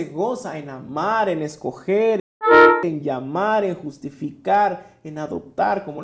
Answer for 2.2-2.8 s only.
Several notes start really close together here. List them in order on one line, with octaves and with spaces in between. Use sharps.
A4 F4 A#4 D#4